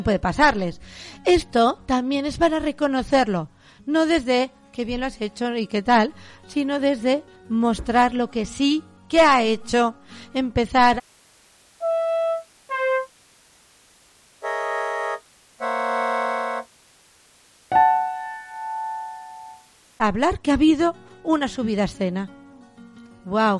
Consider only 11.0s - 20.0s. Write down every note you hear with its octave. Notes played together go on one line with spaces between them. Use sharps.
E5
C5
G#4 A#4 C#5 D#5 E5
A#3 C5 C#5 E5 F#5
F#5 A5